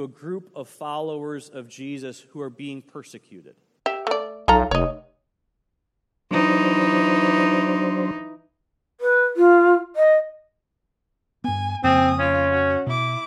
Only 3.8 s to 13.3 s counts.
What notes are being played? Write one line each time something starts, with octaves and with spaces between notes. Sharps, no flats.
G4 E5
A3 D5
B1 F4 A4 A#5
F1 C#5 D#5
E3 F#3 D4 D#4 C5
B4
F4
D#5
G2 B3 G#5
F2 C#3 A#3 C4 G#5 D#6
C#4 F4
F#4
B2 E4 D6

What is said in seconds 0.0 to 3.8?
a group of followers of Jesus who are being persecuted